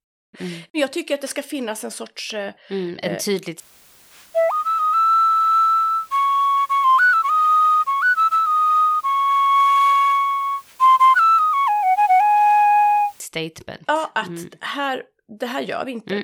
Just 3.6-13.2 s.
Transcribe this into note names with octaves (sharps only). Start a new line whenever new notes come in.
E5
D#6
E6
D#6
E6
C#6
C#6
C6
F#6
E6
C#6
D#6
C#6
F#6
E6
E6
D#6
C#6
C6
C6
F#6
E6
D#6
C#6
G#5
F#5
G#5
F#5
G#5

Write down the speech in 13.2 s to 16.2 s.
statement. ja att Mm. här, det här gör vi inte, Mm.